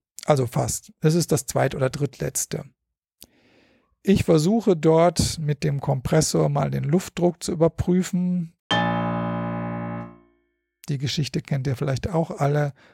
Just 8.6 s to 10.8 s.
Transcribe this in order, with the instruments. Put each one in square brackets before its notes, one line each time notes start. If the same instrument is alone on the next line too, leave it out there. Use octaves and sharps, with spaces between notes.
[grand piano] A#1 G#5 A6 G7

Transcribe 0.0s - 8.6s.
Also fast. Es ist das zweit- oder drittletzte. Ich versuche dort mit dem Kompressor mal den Luftdruck zu überprüfen.